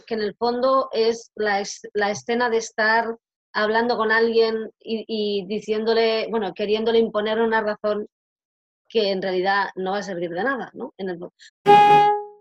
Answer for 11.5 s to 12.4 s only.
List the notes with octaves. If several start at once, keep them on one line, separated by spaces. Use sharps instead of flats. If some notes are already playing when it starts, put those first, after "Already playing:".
G#4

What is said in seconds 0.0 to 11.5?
Que en el fondo es la, la escena de estar hablando con alguien y, diciéndole, bueno, queriéndole imponer una razón que en realidad no va a servir de nada, ¿no? En el,